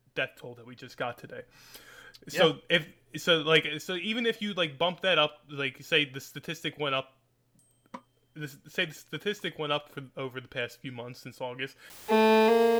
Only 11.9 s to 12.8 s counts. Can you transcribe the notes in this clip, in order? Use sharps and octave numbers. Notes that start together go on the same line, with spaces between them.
A3
A#3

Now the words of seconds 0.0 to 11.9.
death toll that we just got today. So if so, like so, even if you like bump that up, like say the statistic went up. Say the statistic went up for over the past few months since August.